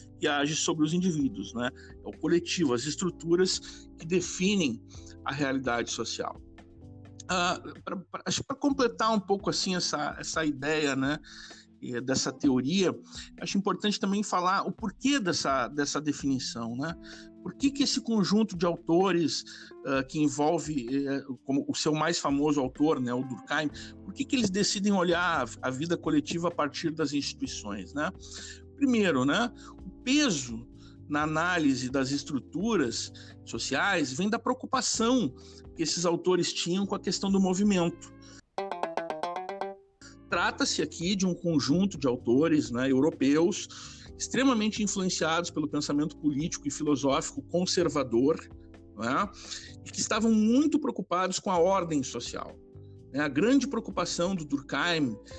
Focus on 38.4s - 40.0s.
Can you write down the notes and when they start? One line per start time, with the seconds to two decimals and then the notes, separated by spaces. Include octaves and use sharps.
38.58 G3
38.71 F3
38.83 E3
38.97 E3
39.10 D#3
39.23 F3
39.36 F#3
39.49 G3
39.61 G3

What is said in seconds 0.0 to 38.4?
que age sobre os indivíduos, né? É o coletivo, as estruturas que definem a realidade social. Uh, para completar um pouco assim essa, essa ideia, né? Dessa teoria, acho importante também falar o porquê dessa, dessa definição, né? Por que, que esse conjunto de autores uh, que envolve uh, como o seu mais famoso autor, né, o Durkheim, por que, que eles decidem olhar a, vida coletiva a partir das instituições, né? Primeiro, né, o peso na análise das estruturas sociais vem da preocupação que esses autores tinham com a questão do movimento.